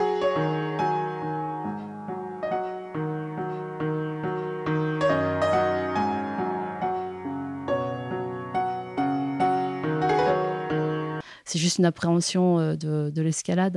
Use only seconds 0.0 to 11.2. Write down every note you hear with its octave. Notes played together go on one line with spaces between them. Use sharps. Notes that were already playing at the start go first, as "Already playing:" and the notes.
Already playing: F#3 G#4
C#5
D#3
F#3 G#5
D#3
G#2
F#3
D#5
F#3 F#5
D#3
F#3
D#3
F#3
D#3
C#5
F#2 D#5
D#5
F#3 F#5
G#2 G#5
F#3
F#3 F#5
C#3
B2 C#5
F#3
F#3 F#5
C#3 F#5
F#3 F#5
D#3
F#4
G#4
B4
F#3 C#5
D#3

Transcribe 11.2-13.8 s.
c'est juste une appréhension euh, de, l'escalade.